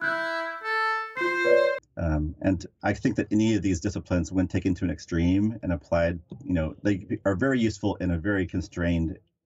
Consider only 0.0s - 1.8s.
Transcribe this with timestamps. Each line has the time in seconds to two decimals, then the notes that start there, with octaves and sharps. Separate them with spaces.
0.01 E4 F#6 G6
0.63 A4
1.17 F4 C5 C7
1.45 B4 C#5 D5